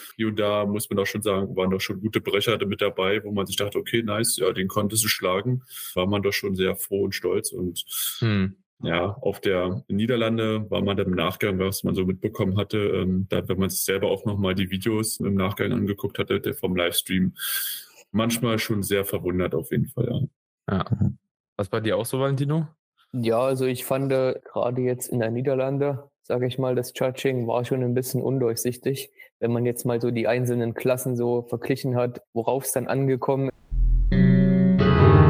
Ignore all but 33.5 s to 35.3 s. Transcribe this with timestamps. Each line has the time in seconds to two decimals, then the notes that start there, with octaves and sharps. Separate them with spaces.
33.71 E1
34.12 C3 F#3
34.79 E2 C#3 A3 G#4 B4
34.98 G2 D#3 G3 A3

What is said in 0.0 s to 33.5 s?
Hier und da muss man auch schon sagen, waren doch schon gute Brecher mit dabei, wo man sich dachte, okay, nice, ja, den konntest du schlagen. War man doch schon sehr froh und stolz und, hm. Ja, auf der Niederlande war man dann im Nachgang, was man so mitbekommen hatte, ähm, da, wenn man sich selber auch nochmal die Videos im Nachgang angeguckt hatte, der vom Livestream, manchmal schon sehr verwundert auf jeden Fall, ja. Ja. Was bei dir auch so, Valentino? Ja, also ich fand äh, gerade jetzt in der Niederlande, sage ich mal, das Judging war schon ein bisschen undurchsichtig. Wenn man jetzt mal so die einzelnen Klassen so verglichen hat, worauf es dann angekommen